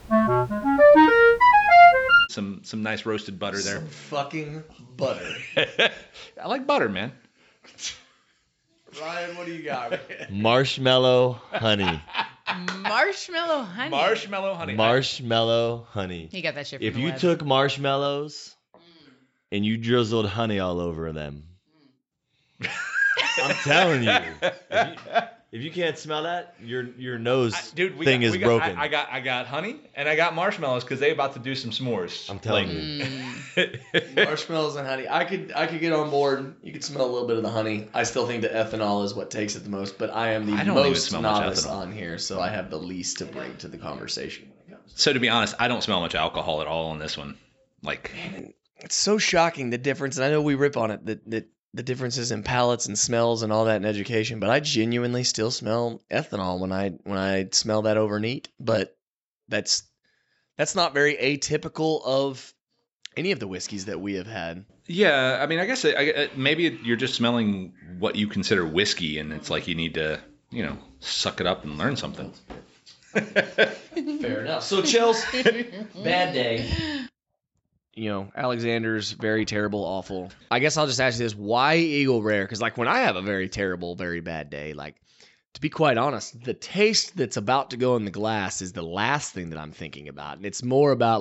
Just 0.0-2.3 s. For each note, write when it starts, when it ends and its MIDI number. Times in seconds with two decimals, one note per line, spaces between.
0.10 0.24 57
0.28 0.41 47
0.50 0.59 56
0.64 0.77 61
0.79 0.93 74
0.94 1.06 63
1.08 1.29 70
1.39 1.52 83
1.52 1.64 80
1.69 1.87 77
1.92 2.07 72
2.09 2.23 89